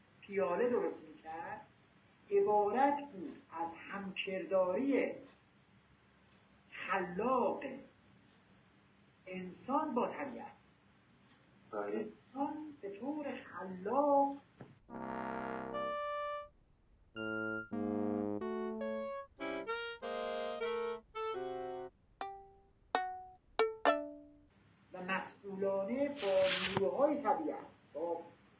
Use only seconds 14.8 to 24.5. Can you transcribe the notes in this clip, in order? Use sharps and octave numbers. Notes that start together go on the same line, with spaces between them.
C2 A#3
D5
A2 F6
G#2 A#3
A3 F#4
C#5
C3 G3 C#4 E4
A#4
G#3 A#3 C5 D#5
A3 A#4
A4
C3 F#4
G4
F#4
A4
D4 D5 E5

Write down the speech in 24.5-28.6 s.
و مسئولانه با نیروهای طبیعت با